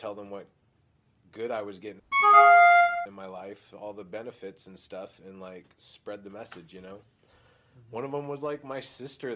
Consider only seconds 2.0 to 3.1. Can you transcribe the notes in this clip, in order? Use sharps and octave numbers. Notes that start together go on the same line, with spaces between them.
C#6
G#4
F5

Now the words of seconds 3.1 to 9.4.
in my life, all the benefits and stuff, and like spread the message, you know. One of them was like my sister